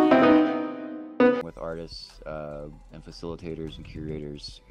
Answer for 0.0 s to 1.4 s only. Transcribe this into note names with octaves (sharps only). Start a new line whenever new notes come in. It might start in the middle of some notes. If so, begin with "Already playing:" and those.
Already playing: D#4 F#4
C4 E4
B3 D#4
B3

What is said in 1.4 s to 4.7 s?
with artists uh, and facilitators and curators